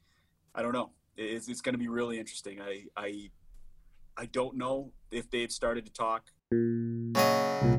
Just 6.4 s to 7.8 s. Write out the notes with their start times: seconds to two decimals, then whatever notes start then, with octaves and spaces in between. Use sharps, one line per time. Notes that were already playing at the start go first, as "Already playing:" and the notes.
6.52 A#2
7.15 C#3 F#3 D#5
7.62 C2 A#2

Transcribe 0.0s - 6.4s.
I don't know. It's, it's going to be really interesting. I, I I don't know if they've started to talk.